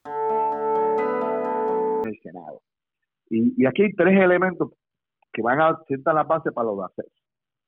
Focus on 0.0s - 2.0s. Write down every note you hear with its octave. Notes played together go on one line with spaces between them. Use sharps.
D3
A3
D3
F#3
D3 B3 B4
A3
D3
F#3